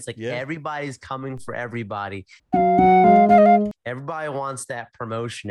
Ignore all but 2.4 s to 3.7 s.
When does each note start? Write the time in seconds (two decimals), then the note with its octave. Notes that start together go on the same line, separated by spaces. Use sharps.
2.53 F#3 F5 F#5
2.78 F#3 F#5
3.04 G#3 F5
3.29 G#3 F5
3.38 D#5
3.46 F5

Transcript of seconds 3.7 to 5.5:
Everybody wants that promotion.